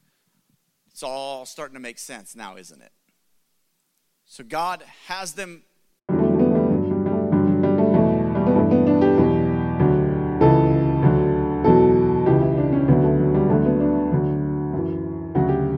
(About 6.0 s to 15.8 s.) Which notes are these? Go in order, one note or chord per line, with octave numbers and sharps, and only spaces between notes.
E2 D3 F#3 G3
A3
G3
A3
B3
A3
G3
G2 F#3
G3
G3
A3
G2 D3 F#3 G3
F#3
G3
A3
E2 B2 F#3 A3
G3
B3
G2 E3 A3
B3
D4
G4
E2 B2 F#3
D2 D3 F#3
C#2 C#3 E3 A4
D2 D3 F#3
E2 B2 F#3 A4
C#2 C#3 E3 G4
E4
D4
C#4
D2 D3 F#3 B3
A3
F#3
G3
D2 D3 F#3 A3
B3
D4
D2 D3 F#3
F#2 E3
D2 C#3 F#3 F#4
G4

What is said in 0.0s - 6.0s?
It's all starting to make sense now, isn't it? So God has them